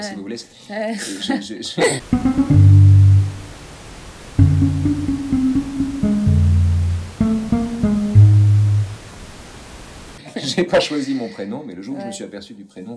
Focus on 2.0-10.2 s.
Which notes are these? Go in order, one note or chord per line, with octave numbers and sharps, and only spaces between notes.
B3
C4
C#4
G2 D3 D4
F#2 D3 C#4
C#4
D4
C#4
C4
C#4
C#4
G#3
F2 D3
A3
A#3
G#3
G#2